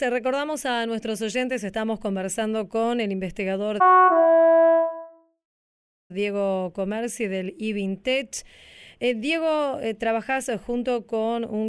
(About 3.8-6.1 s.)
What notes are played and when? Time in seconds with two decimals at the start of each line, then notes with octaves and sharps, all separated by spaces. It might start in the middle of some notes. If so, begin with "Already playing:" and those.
Already playing: F#4
4.11 E4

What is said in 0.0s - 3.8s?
recordamos a nuestros oyentes, estamos conversando con el investigador